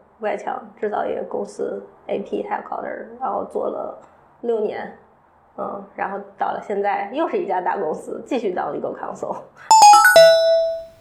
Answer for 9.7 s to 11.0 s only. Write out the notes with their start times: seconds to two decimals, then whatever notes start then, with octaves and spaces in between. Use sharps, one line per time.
9.71 A5
9.82 G#5
9.93 E6
10.05 F#6
10.16 E5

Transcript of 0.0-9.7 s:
外强制造业公司 AP headquarter，然后做了 六年，嗯，然后到了现在又是一家大公司，继续当 legal counsel。